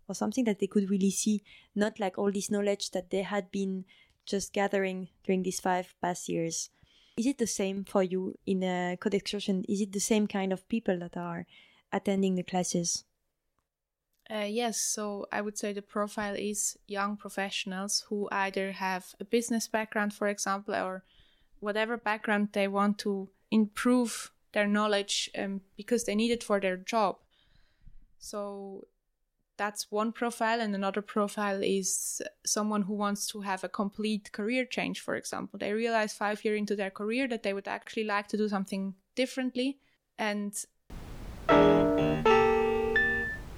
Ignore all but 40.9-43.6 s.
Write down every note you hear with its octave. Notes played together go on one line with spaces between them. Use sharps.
E2 G#3 D4 A#4 E5
D#2
A#3 G4 A4
A6